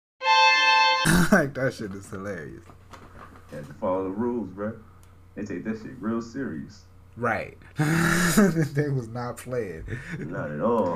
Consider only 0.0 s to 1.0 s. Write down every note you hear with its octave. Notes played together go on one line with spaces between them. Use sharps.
C5 A5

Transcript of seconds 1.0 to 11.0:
like that shit is hilarious. You have to follow the rules, bro. They take that shit real serious. Right. they was not playing. Not at all.